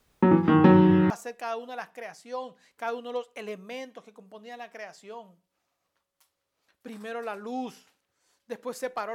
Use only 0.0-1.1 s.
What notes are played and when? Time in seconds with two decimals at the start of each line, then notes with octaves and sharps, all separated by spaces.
0.22 F#3
0.31 E3
0.48 D#3
0.64 F#3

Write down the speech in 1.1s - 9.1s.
hacer cada una de las creaciones, cada uno de los elementos que componían la creación. Primero la luz, después separó